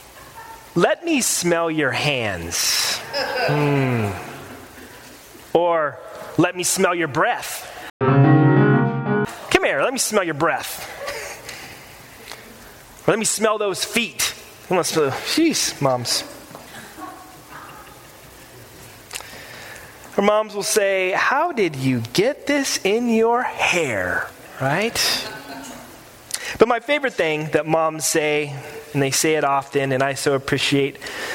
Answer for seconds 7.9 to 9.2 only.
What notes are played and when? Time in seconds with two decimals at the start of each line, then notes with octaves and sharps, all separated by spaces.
8.01 C3
8.08 C#3
8.24 D#3
8.40 F#3
8.56 G#3
8.73 A#3
9.06 G#3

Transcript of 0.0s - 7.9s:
let me smell your hands. Mm. Or, let me smell your breath.